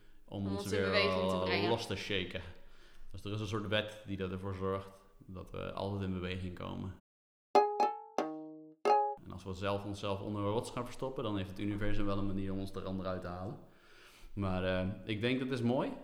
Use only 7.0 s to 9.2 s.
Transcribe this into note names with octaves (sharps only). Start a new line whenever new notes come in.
G#4 G#5
A4 G#5
D#3
G#4 C#5 G#5